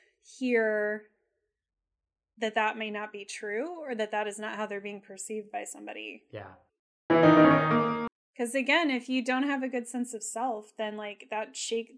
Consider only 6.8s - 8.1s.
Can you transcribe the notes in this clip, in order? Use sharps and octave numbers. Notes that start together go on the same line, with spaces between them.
E3 E4
D#3 D#4
D#3 D#4
C#4
D#3 D#4
A#3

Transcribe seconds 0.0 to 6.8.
hear that that may not be true or that that is not how they're being perceived by somebody. yeah